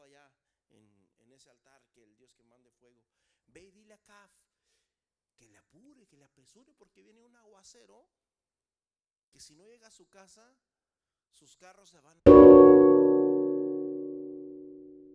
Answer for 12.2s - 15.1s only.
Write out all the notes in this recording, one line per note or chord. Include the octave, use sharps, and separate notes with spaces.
D4 F4 F#4 A#4 B4 C#5